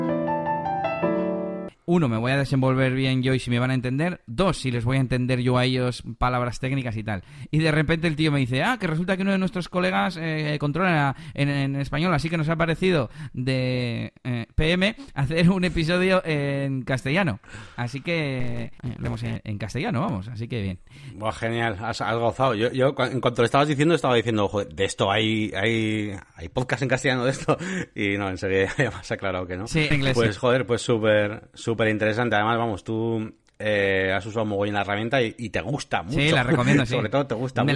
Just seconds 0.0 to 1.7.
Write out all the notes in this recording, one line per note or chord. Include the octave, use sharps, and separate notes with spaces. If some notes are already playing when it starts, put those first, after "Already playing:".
Already playing: E3 B3 E4 C5
D5
A5
A5
G5
E5
F#3 A3 E4 D5